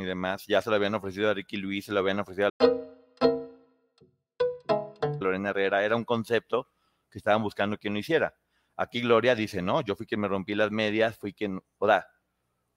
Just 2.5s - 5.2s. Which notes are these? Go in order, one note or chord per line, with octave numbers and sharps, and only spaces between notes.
C4 D#4 A#4 B4 D#5
C4 E4 A#4
B4
G#3 E4
D3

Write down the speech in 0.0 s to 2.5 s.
y demás, ya se lo habían ofrecido a Ricky Luis, se lo habían ofrecido a